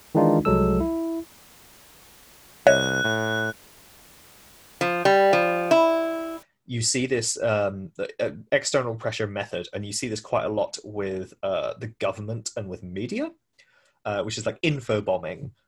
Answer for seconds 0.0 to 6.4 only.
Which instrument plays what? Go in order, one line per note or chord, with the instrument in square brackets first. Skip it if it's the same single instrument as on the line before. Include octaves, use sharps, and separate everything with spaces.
[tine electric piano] D#3 E3 G#3 D4 D#4 F4
C2 F3 F#3 G#3 A4 E6
E4
[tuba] C2 [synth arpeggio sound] C#5 D#5 E5 [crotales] F#6
[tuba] A2
[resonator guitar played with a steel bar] F3
G3
F3
E4